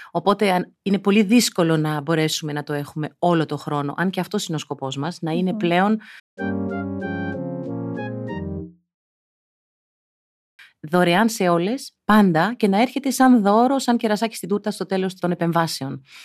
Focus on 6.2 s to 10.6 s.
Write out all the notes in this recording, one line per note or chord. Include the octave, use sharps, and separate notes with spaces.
G2 G3 A#3 C#4 G5
G2 G3 C#4 F5
G2 F3 G#3 C#4 G5
C#3 F3 C4
A#2 F3 A#3 C#4
A#2 G#3 C4 G#5
F2 D#3 G3 A#5